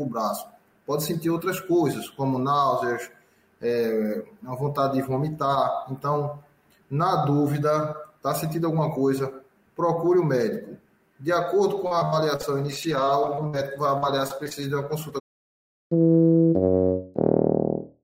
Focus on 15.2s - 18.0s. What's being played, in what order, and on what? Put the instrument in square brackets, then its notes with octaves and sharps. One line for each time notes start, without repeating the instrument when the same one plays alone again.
[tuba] E3
F#2
D#1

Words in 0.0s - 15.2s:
braço. Pode sentir outras coisas, como náuseas, é, a vontade de vomitar. Então, na dúvida, está sentindo alguma coisa, procure o médico. De acordo com a avaliação inicial, o médico vai avaliar se precisa de uma consulta